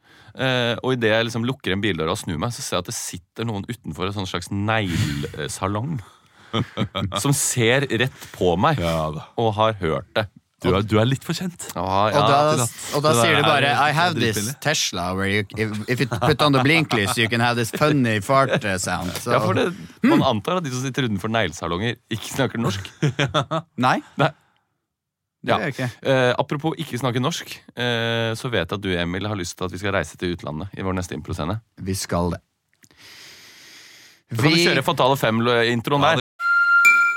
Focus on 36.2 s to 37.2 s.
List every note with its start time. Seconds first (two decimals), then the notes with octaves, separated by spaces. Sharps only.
36.40 F6
36.85 D7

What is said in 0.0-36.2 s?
Uh, og idet jeg liksom lukker en bildør og snur meg, så ser jeg at det sitter noen utenfor en slags neglesalong. som ser rett på meg Ja, og har hørt det. Du er, du er litt for kjent. Ja, Og da, og da sier du bare I have this. Tesla where you, if, if you put on the blinklys, you can have this funny fart uh, sound. So. ja, for det, Man antar at de som sitter utenfor neglesalonger, ikke snakker norsk. Nei, Nei. Ja. Eh, apropos ikke snakke norsk, uh, så vet jeg at du, Emil, har lyst til at vi skal reise til utlandet i vår neste improscene. Vi skal det. Så kan vi kjøre Fatale fem-introen der.